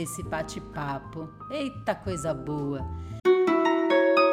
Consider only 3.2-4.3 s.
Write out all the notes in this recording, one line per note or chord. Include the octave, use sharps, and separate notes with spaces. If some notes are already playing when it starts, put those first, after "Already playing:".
F#4
E4
A#5
C#5
D#6